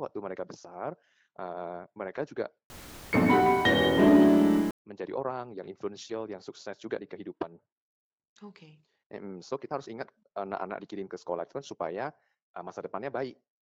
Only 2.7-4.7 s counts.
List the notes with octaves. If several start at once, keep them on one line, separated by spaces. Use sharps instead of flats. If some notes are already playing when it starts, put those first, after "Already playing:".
B1 F2 C#7
G4 F#5 B5
E1 E3 C#4 A#6 G7
F#3 G#3 A3 D4 E4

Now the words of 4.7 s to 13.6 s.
menjadi orang yang influential, yang sukses juga di kehidupan. Oke. Em, so kita harus ingat anak-anak dikirim ke sekolah itu kan supaya uh, masa depannya baik,